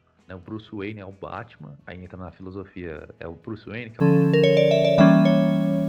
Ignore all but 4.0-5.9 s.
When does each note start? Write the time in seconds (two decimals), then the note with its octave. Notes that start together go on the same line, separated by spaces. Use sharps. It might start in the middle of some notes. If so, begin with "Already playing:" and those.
Already playing: D3 F3 C#4 A4
4.33 A#4
4.44 C#5
4.57 D5
4.71 E5
4.85 D5
4.98 E3 G3 A#3 C#4 E5
5.25 C#5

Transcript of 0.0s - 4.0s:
Né? O Bruce Wayne é o Batman, aí entra na filosofia, é o Bruce Wayne que